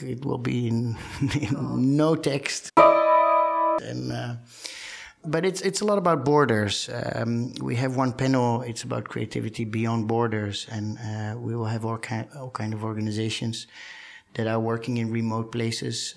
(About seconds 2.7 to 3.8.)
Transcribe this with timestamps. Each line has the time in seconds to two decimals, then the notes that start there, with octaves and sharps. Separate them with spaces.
2.77 E4 D5 D#5